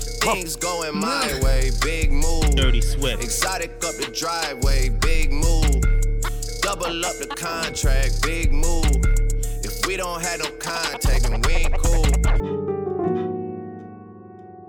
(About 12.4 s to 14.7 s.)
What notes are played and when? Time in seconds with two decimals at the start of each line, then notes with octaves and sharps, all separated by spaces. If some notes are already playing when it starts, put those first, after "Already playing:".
Already playing: F#2 D3 G3 A4
12.50 G#4
12.68 G4
12.86 F#4
12.99 F4
13.04 G#2 F3 A#3 F#4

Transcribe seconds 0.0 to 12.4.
things going my way, big move. Dirty Swift. Exotic up the driveway, big move. Double up the contract, big move. If we don't have no contact, then we ain't cool.